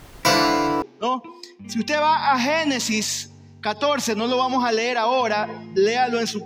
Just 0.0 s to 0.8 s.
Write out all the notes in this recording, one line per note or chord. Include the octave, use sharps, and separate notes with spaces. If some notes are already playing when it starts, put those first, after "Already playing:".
D3 E3 E4 B4 C5 F5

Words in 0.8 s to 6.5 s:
¿no? Si usted va a Génesis 14, no lo vamos a leer ahora, léalo en su